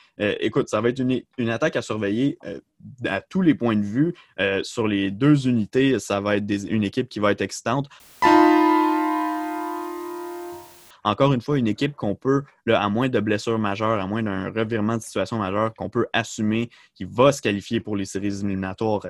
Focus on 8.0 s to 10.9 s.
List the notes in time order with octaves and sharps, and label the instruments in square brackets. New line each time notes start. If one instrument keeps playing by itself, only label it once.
[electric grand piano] D#4 F4 A5 B5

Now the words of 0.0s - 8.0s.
euh, écoute, ça va être une, attaque à surveiller euh, à tous les points de vue. sur les deux unités, ça va être une équipe qui va être excitante.